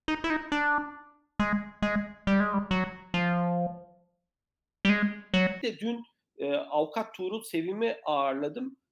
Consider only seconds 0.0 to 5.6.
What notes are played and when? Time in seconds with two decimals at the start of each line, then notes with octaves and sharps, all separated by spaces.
0.08 D#4
0.24 E4
0.30 D#4
0.52 D4
1.40 G#3
1.82 G#3
2.27 G3
2.40 G#3
2.54 G3
2.71 F#3
3.14 F3
4.85 G3
4.89 G#3
5.34 F#3